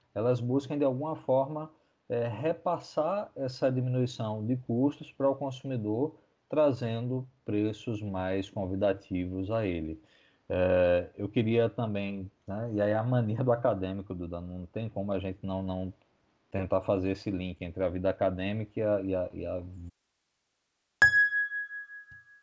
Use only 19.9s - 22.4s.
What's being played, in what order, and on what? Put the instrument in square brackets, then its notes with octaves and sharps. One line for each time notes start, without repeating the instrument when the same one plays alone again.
[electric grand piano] G#6